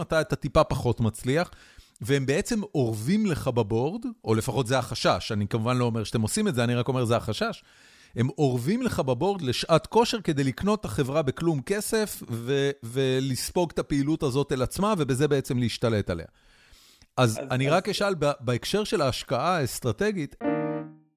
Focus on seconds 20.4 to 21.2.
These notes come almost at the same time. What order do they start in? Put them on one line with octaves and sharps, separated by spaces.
A#3 D4 D#3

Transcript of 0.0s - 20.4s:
מתי אתה טיפה פחות מצליח, והם בעצם אורבים לך ב board, או לפחות זה החשש, אני כמובן לא אומר שאתם עושים את זה, אני רק אומר זה החשש. הם אורבים לך ב board לשעת כושר כדי לקנות את החברה בכלום כסף ו- ולספוג את הפעילות הזאת אל עצמה ובזה בעצם להשתלט עליה. אז אני רק אשאל, בהקשר של ההשקעה האסטרטגית,